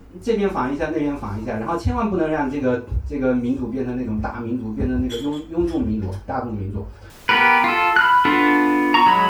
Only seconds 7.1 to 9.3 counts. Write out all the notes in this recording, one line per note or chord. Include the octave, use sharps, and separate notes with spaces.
B3 G4 A#4 B4
F4 A4
B5 F6 F#6
B3 D4 F4 A4
A#5 C#6
F#3 G#3 B5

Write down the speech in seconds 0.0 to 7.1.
这边防一下，那边防一下，然后千万不能让这个这个民主变成那种大民主，变成那个庸庸众民主、大众民主，